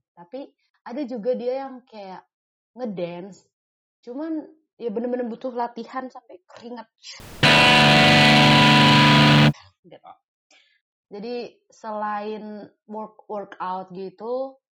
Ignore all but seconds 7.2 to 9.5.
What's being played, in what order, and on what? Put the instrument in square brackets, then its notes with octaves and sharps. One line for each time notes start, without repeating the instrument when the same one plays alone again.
[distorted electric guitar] D2 B3